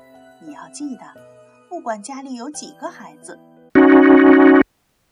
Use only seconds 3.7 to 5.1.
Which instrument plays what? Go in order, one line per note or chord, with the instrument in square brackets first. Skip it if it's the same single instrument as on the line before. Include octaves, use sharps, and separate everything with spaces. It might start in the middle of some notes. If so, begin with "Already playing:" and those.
[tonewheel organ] C#4 D#4 F#4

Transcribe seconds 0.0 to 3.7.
你要记得，不管家里有几个孩子，